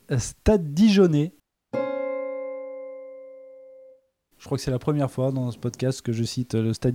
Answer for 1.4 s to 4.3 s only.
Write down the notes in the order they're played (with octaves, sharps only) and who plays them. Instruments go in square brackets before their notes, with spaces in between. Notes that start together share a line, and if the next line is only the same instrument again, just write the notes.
[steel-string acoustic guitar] C#4 C5